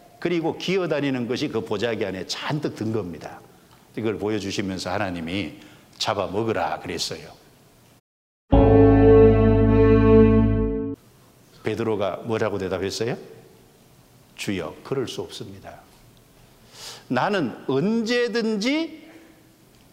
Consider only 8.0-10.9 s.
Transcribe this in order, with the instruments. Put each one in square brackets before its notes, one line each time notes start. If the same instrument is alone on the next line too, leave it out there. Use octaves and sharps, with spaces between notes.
[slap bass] G#1 [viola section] A3 [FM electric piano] C#4
[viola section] A3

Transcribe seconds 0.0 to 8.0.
그리고 기어다니는 것이 그 보자기 안에 잔뜩 든 겁니다. 이걸 보여주시면서 하나님이 잡아 먹으라 그랬어요.